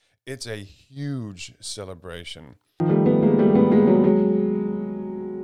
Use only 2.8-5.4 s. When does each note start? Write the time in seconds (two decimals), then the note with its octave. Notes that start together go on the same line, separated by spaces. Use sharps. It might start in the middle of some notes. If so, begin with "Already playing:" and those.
Already playing: D#3 F3
2.89 G3 A3
3.06 A3 B3
3.23 G#3 A#3
3.38 G3 A3
3.54 A3 B3
3.71 G#3 A#3
3.87 F#3 G#3
4.04 F#3 G#3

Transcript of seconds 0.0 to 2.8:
It's a huge celebration,